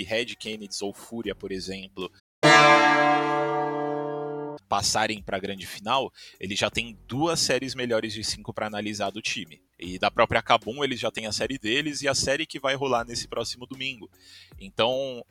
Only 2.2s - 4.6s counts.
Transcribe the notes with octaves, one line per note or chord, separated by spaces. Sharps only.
D3 A#3 E4